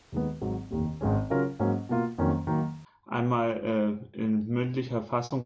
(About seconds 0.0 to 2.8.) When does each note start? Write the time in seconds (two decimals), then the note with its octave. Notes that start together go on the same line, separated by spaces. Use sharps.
0.12 D#2 D#3 G#3 B3
0.41 G#1 G#2 F#3
0.71 F1 D#2 D#3
1.01 G#1 G#2 D#3 G#3 C#4
1.30 C#3 F#3 C#4 F4 A#4
1.59 G#2 F#3 A#3 C#4
1.89 B2 A#3 F4
2.18 F2 D#3 F#3 A#3 C#4
2.47 D#3 F#3 A#3